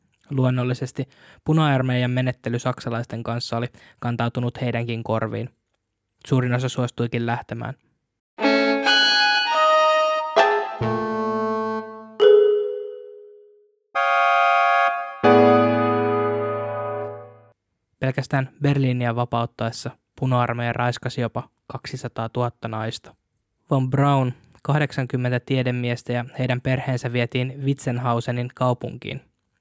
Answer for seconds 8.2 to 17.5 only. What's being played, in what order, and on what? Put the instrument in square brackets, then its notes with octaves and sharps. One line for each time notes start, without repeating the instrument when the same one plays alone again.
[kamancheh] A3 C#4
G#5 F#6
D#5 A#5
[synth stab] G#4 [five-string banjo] E5 G5 A5
[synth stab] A#2 [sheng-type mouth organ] A3
[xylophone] G#4 A4 B4
[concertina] C#5 F5 G5 D#6
[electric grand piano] A2 B3 G#4 D5 F#5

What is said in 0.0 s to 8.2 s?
Luonnollisesti puna-armeijan menettely saksalaisten kanssa oli kantautunut heidänkin korviin. Suurin osa suostuikin lähtemään.